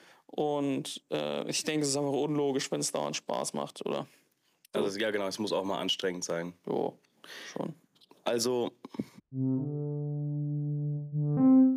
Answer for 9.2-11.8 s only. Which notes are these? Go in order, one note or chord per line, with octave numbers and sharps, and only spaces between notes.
C3
D3
D3
C4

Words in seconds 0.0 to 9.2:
Und äh, ich denke, es ist einfach unlogisch, wenn es dauernd Spaß macht, oder? Also ja genau, es muss auch mal anstrengend sein. Jo, schon. Also,